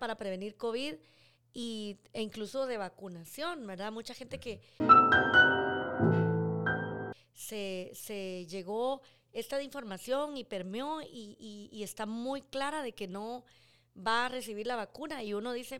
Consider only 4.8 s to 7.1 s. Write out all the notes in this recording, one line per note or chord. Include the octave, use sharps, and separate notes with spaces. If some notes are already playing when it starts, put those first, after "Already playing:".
Already playing: B2 A3 D#4
E6
G6
F#6
A2 E3 A3
G6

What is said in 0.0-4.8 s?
para prevenir COVID y, e incluso de vacunación, ¿verdad? Mucha gente que